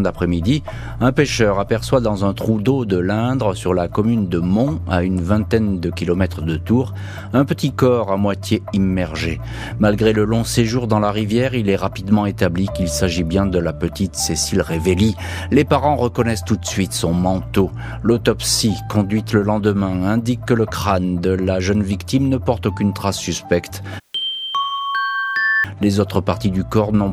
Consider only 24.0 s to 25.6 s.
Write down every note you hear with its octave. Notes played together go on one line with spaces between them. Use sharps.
G7
C#6
G6
A6